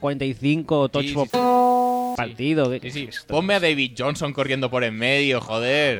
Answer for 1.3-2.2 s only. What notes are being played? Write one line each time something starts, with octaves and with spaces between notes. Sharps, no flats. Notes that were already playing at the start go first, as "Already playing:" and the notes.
B3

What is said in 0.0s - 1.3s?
45 touch Sí, por sí, sí.